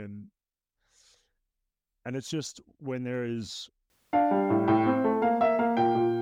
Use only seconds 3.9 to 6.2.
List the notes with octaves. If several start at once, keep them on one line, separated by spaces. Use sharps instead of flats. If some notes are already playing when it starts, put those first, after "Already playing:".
D4 F5
G3
A2
A2 G5
C4
A3
A#3 F5
A#3 E5
A#3 F5
A#2 G5
A#2